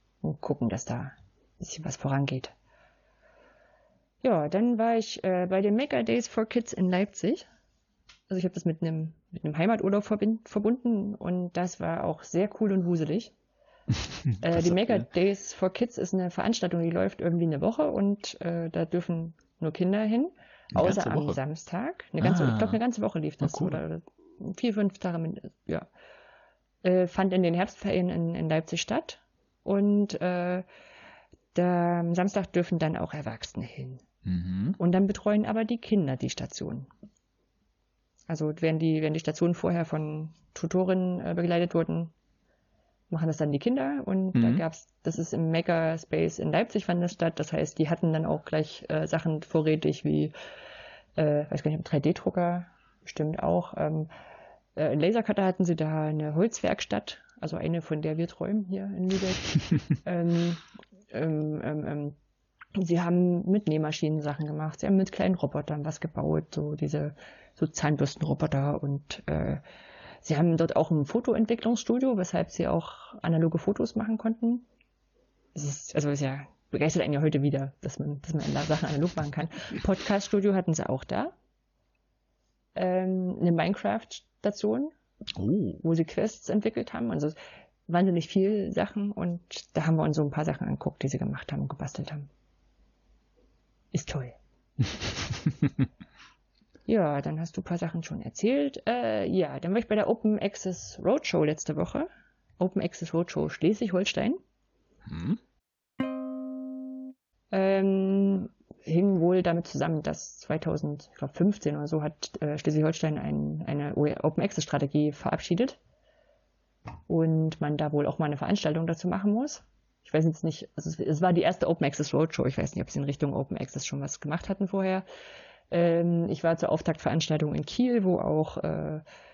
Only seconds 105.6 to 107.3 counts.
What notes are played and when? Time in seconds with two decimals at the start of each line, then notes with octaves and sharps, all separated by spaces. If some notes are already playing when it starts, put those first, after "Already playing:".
106.00 C4 D#5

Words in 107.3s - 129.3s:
Ähm, hing wohl damit zusammen, dass 2015 oder so hat äh, Schleswig-Holstein ein, eine Open Access Strategie verabschiedet und man da wohl auch mal eine Veranstaltung dazu machen muss. Ich weiß jetzt nicht, also es, es war die erste Open Access Roadshow. Ich weiß nicht, ob sie in Richtung Open Access schon was gemacht hatten vorher. Ähm, ich war zur Auftaktveranstaltung in Kiel, wo auch äh,